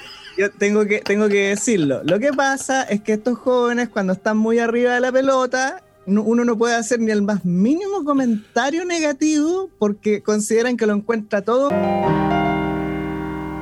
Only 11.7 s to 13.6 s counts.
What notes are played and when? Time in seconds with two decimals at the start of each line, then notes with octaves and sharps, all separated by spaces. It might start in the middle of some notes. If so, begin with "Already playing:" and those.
Already playing: G2 F3 D#5 F5
11.83 G5
12.03 C2 C3 D#3 A#5
12.16 G5
12.30 F5
12.45 F5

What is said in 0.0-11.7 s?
Yo tengo que, tengo que decirlo. Lo que pasa es que estos jóvenes, cuando están muy arriba de la pelota, uno no puede hacer ni el más mínimo comentario negativo porque consideran que lo encuentra todo